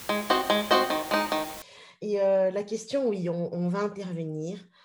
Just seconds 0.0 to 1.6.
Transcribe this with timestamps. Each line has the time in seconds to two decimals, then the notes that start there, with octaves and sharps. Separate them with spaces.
0.09 G#3
0.30 C4 F#4 C5 D#5
0.50 G#3
0.71 C4 F#4 C5 D#5
0.90 D#3
1.11 G#3 D#4
1.32 D#3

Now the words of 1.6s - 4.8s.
Et euh, la question, oui, on, va intervenir,